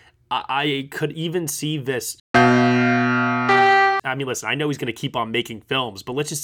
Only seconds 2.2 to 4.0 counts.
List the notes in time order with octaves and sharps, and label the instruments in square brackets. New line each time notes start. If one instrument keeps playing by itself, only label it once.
[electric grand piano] B2 F5 G6
[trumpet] G4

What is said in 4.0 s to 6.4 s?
I mean, listen, I know he's going to keep on making films, but let's just